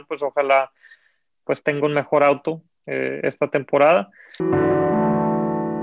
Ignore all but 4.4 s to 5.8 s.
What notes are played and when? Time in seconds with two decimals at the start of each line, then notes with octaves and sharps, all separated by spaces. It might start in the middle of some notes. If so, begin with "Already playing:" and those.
Already playing: E3 F#3
4.53 D3
4.71 E3
4.92 A3